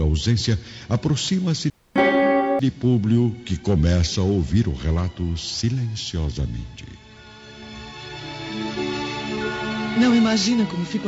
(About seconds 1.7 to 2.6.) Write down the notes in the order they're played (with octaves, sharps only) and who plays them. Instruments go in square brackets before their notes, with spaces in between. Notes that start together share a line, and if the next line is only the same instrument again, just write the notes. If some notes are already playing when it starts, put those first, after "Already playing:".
[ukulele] C#4 G4 C#5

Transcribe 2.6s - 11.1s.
de Públio, que começa a ouvir o relato silenciosamente. Não imagina como fico